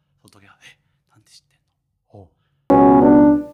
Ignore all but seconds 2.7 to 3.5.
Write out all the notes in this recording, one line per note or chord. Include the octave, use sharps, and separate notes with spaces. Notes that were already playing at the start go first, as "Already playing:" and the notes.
Already playing: C#2 B2 F#3 B3 C#4
D4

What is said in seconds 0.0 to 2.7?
その時は「えなんて知ってんの？お